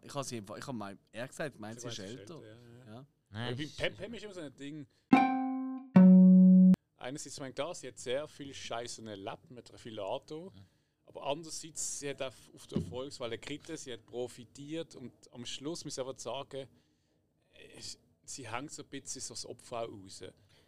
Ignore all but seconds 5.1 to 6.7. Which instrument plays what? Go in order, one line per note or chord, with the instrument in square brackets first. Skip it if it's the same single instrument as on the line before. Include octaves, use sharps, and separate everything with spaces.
[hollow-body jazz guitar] C4 F#5 G5
F#3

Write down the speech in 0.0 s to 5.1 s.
Ich habe sie, einfach- ich habe mein, eher gesagt, ich meine, sie ist älter. ja, ja. Ja. Nein, Weil Pam, Pam ist immer so ein Ding.